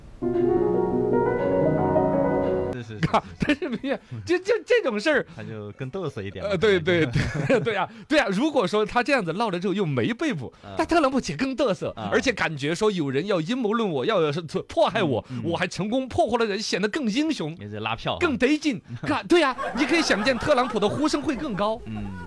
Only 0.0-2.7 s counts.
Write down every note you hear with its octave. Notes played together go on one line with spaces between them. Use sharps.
B2 F4
F4
B2 G#4
F#4
F#3 G#4
F#3 A#4
F#4
B2
G#4
B2 A#4
F#3 B4
C#5
F#2
C#5
D#3 D#5
F#2 F#5
F#3 D#5
F#2 C#5
B4
F#3
C#5
F#2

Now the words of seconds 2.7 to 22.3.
是是是， 嘎，但是没有，这这这种事儿，他就更嘚瑟一点。呃，对对对对啊，对啊。如果说他这样子闹了之后又没被捕啊，那特朗普且更嘚瑟啊，而且感觉说有人要阴谋论我，要是迫害我我还成功破获了人，显得更英雄。也是拉票哈，更得劲，看，对呀、你可以想见特朗普的呼声会更高，嗯，